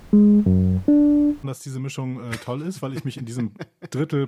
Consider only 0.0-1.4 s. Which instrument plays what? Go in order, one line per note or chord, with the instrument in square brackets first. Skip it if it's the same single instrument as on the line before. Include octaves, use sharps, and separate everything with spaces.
[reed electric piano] G#3
F#2
D4